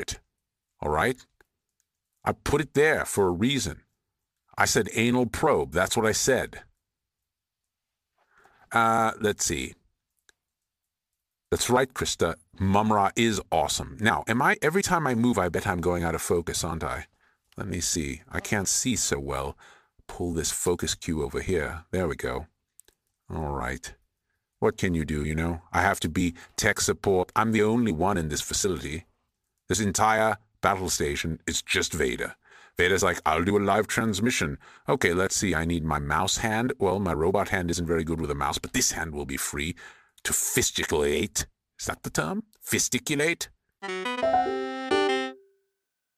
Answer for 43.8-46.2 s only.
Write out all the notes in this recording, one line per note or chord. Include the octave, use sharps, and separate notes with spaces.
G3
F#3
B3
B3
C4 E5
F#5
G4
D4 G4
C4